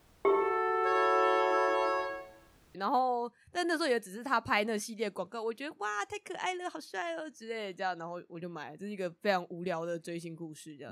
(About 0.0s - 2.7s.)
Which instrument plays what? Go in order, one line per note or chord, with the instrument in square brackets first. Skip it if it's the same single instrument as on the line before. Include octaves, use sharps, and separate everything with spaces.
[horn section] F#4 A4 [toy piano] G4
[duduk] E4 [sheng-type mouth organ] C#5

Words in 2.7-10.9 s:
然后但那时候也只是他拍那系列广告，我觉得哇，太可爱了，好帅哦之类的这样，然后我就买了。这是一个非常无聊的追星故事，这样。